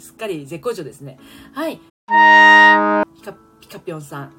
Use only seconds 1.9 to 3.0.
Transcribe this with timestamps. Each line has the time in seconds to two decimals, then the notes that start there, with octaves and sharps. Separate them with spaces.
2.11 G#3 D#4 A#5